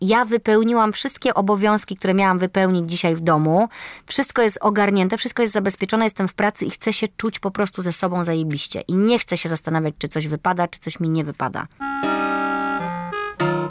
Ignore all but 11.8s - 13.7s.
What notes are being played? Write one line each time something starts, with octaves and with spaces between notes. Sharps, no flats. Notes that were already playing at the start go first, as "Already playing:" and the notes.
C#4
G3 D#4
F3
G#4
D#3 F#3 F4